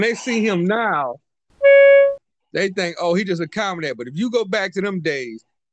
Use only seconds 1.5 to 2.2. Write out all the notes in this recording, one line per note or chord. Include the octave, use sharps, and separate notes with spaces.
C#5